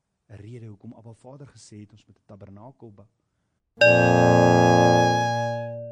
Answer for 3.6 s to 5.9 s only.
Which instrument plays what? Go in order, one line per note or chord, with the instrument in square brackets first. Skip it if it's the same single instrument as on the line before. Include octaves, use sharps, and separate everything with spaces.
[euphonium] F2 [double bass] A#2 [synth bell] D5 [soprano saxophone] G#5